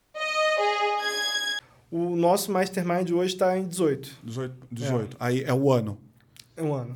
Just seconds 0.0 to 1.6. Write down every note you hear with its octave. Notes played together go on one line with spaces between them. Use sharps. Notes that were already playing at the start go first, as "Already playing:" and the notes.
D#5
G#4
G#6